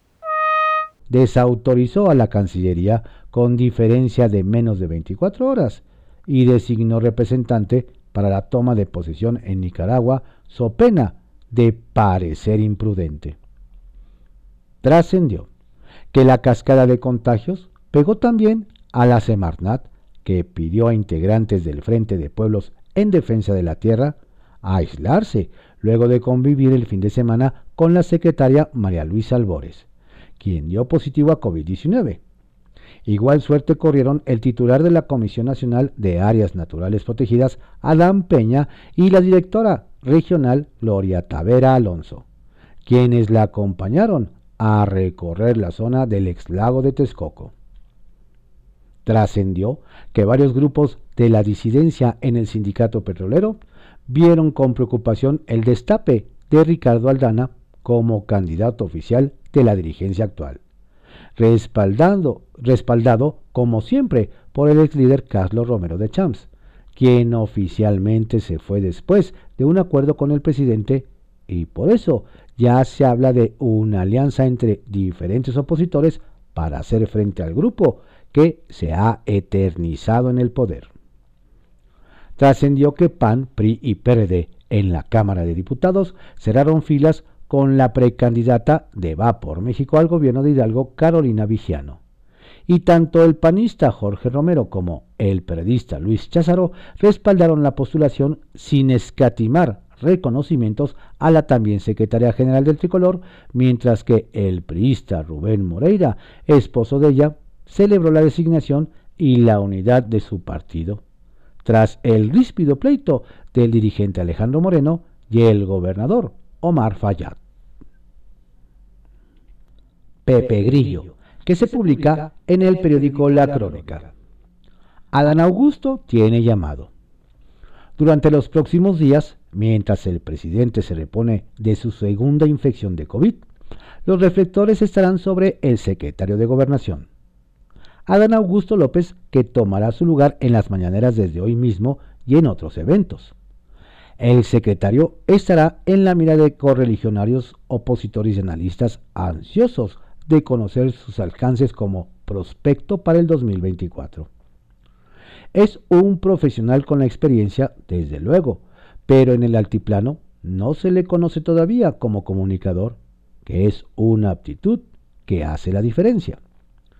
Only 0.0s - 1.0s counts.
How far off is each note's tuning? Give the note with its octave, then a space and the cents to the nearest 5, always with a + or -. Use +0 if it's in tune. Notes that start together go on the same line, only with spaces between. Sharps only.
D#5 +5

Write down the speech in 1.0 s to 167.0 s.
desautorizó a la Cancillería con diferencia de menos de 24 horas y designó representante para la toma de posesión en Nicaragua, so pena de parecer imprudente. Trascendió que la cascada de contagios pegó también a la Semarnat, que pidió a integrantes del Frente de Pueblos en Defensa de la Tierra a aislarse luego de convivir el fin de semana con la secretaria María Luisa Albores, quien dio positivo a COVID-19. Igual suerte corrieron el titular de la Comisión Nacional de Áreas Naturales Protegidas, Adán Peña, y la directora regional Gloria Tavera Alonso, quienes la acompañaron a recorrer la zona del ex lago de Texcoco. Trascendió que varios grupos de la disidencia en el sindicato petrolero vieron con preocupación el destape de Ricardo Aldana como candidato oficial de la dirigencia actual respaldando, respaldado, como siempre, por el ex líder Carlos Romero de Champs, quien oficialmente se fue después de un acuerdo con el presidente y por eso ya se habla de una alianza entre diferentes opositores para hacer frente al grupo se ha eternizado en el poder. Trascendió que PAN, PRI y PRD en la Cámara de Diputados cerraron filas con la precandidata de Va por México al gobierno de Hidalgo, Carolina Vigiano. Y tanto el panista Jorge Romero como el periodista Luis Cházaro respaldaron la postulación sin escatimar reconocimientos a la también secretaria general del tricolor, mientras que el priista Rubén Moreira, esposo de ella, celebró la designación y la unidad de su partido, tras el ríspido pleito del dirigente Alejandro Moreno y el gobernador Omar Fayad. Pepe Grillo, que se publica en el periódico La Crónica. Adán Augusto tiene llamado. Durante los próximos días, mientras el presidente se repone de su segunda infección de COVID, los reflectores estarán sobre el secretario de Gobernación. Adán Augusto López, que tomará su lugar en las mañaneras desde hoy mismo y en otros eventos. El secretario estará en la mira de correligionarios, opositores y analistas ansiosos de conocer sus alcances como prospecto para el 2024. Es un profesional con la experiencia, desde luego, pero en el altiplano no se le conoce todavía como comunicador, que es una aptitud que hace la diferencia.